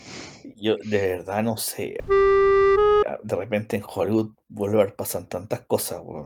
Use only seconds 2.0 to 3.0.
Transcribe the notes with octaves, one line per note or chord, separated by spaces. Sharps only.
G4
G#4